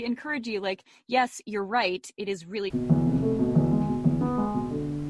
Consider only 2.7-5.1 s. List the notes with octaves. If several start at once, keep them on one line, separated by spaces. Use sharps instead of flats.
B2
E2
F1
A3
B2
E2
G#3
B2
E2
B3
G#3
B2
D3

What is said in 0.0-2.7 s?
encourage you like, yes, you're right. It is really